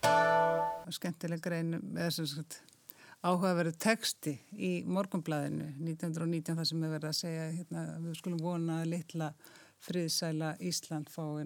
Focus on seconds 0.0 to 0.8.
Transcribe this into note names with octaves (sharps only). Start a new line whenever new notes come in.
E3 D4 A4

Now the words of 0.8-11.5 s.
skemmtileg grein eða sem sagt áhugaverðu texti í morgunblæðinu 1919 þar sem við verðum að segja hérna, við skulum vona að litla friðsæla Ísland fái